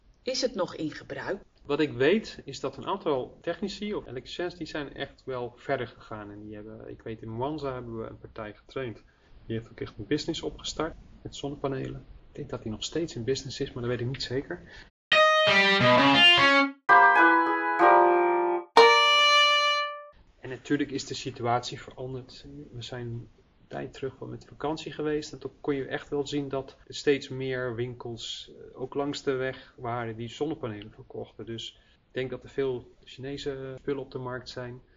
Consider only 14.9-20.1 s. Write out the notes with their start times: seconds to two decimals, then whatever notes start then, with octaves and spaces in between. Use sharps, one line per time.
15.13 D#5
15.47 G3
15.80 B2
15.98 C#3
16.14 F4
16.38 C#4
16.89 A#3 G4 C5 B5
17.15 E4 B4 G#5
17.46 G#4
17.79 F3 G3 A#4
18.77 A#4 D5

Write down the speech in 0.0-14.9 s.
Is het nog in gebruik? Wat ik weet is dat een aantal technici of elektriciens die zijn echt wel verder gegaan. En die hebben, ik weet in Mwanza hebben we een partij getraind. Die heeft ook echt een business opgestart met zonnepanelen. Ik denk dat die nog steeds in business is, maar dat weet ik niet zeker.